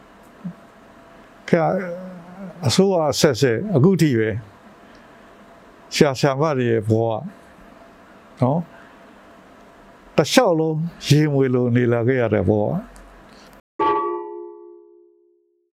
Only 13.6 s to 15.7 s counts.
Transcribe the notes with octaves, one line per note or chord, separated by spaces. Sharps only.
F4 G#4 F5 A5 B5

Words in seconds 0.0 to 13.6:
ကအစိုးရဆက်ဆက်အခုထိပဲရှာရှာမတွေရဲ့ဘဝနော်တလျှောက်လုံးရေမွေလိုနေလာခဲ့ရတဲ့ဘဝ